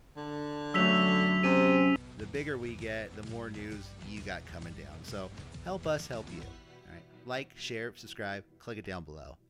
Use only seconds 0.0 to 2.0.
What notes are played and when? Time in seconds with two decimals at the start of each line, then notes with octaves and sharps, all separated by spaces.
0.16 D3
0.74 F#2 F#3 A3 E6 B6 F7
1.43 C3 C#4 D#7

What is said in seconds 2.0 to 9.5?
the bigger we get, the more news you got coming down. So help us help you. All right. Like, share, subscribe, click it down below.